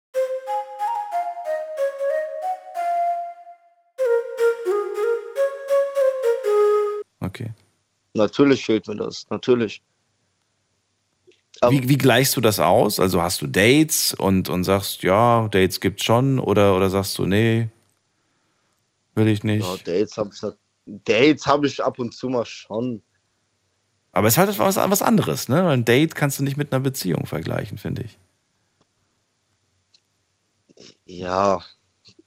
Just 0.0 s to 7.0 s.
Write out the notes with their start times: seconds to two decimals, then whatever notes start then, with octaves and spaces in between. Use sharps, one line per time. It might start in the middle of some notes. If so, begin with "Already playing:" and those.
0.15 C5
0.48 G#5
0.80 G#5
0.88 A#5
0.95 G#5
1.13 F5
1.46 D#5
1.78 C#5
1.99 C#5
2.10 D#5
2.43 F#5
2.76 F5
3.99 C5
4.06 A#4
4.39 A#4
4.66 F#4
4.71 G#4
4.95 G#4
5.03 A#4
5.37 C#5
5.69 C#5
5.95 C#5
6.01 C5
6.23 A#4
6.44 G#4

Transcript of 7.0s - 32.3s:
Okay. Natürlich fehlt mir das, natürlich. Wie, wie gleichst du das aus? Also hast du Dates und, und sagst, ja, Dates gibt's schon, oder, oder sagst du, nee, will ich nicht. Ja, Dates habe ich, Dates hab ich ab und zu mal schon. Aber es ist halt was, was anderes, ne? Ein Date kannst du nicht mit einer Beziehung vergleichen, finde ich. Ja,